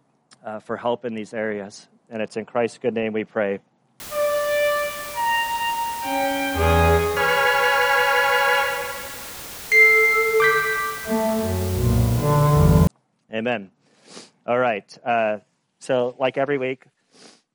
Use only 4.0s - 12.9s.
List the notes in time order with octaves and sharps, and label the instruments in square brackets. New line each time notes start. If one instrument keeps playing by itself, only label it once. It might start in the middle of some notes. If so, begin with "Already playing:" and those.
[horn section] D5
A#5
[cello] C#4 G5
E2 G#4
[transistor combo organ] B4 C#5 G#5 F6
[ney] A4 [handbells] C7
[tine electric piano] D6 G6 B6
[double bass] A3
F#2
B1 A#2
D3
G1 E2